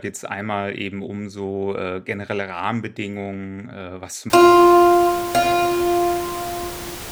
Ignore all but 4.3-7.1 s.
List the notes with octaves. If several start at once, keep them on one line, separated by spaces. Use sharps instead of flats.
F4
F4